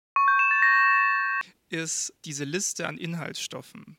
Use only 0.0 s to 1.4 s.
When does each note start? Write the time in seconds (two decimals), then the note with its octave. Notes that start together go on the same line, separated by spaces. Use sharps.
0.16 C#6
0.28 G6
0.39 E7
0.51 A6
0.62 A#6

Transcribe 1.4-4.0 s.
ist diese Liste an Inhaltsstoffen.